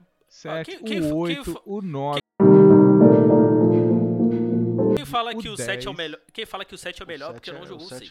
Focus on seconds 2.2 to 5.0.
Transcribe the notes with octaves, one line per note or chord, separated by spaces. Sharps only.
C3 D#3 G3
C3 D#3 G3
A#2 A3 D#4 A#4 D5
A#2 A3 D#4 A#4 D5
A#2 F3 A3
A#2 F3 A3
A#2 F3 A#3
A#2 F3 A#3
G3 C4 D#4 A4 C5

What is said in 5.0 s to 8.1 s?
Quem fala o que o 7 é o 10. melhor. Quem fala que o 7 é o melhor O porque sete não é- jogou o o 7 6.